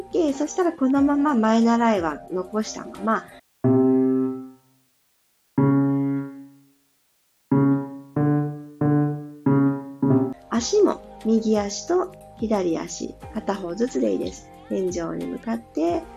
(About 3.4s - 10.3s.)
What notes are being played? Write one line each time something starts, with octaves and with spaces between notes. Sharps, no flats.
C3
C#3
C#3
D3
D3
C#3
C#3
C3